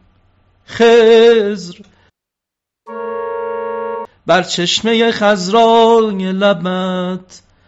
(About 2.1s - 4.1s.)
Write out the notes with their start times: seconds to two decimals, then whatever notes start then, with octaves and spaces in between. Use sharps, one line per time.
2.88 A3 A#4 C#5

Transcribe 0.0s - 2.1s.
خزر